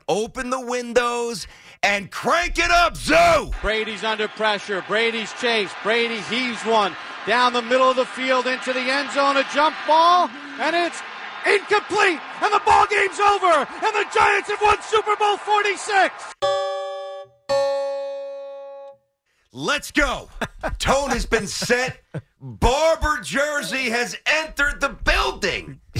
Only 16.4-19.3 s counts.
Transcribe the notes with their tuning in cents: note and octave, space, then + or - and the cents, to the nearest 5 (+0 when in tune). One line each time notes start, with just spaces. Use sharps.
G4 +0 C#5 +45
C#4 +0 A5 +35